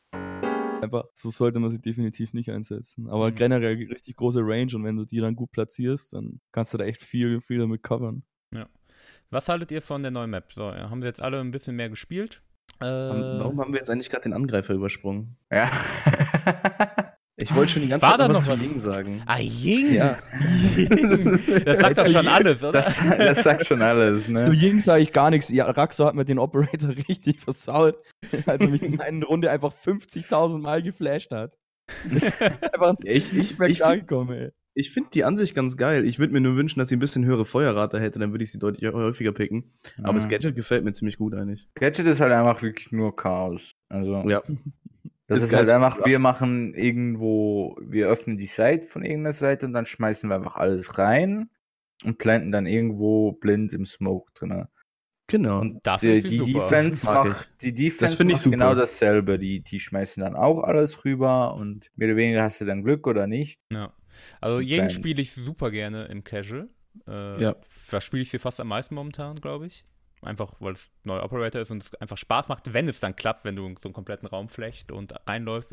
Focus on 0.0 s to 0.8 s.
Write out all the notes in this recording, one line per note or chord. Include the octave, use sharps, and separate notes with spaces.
F#1
G#3 A#3 B3 C#4 G4 G#4